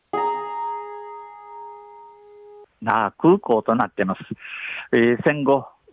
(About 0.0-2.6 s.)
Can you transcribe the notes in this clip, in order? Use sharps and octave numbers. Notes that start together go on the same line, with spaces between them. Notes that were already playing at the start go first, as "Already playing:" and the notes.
G#4 A#5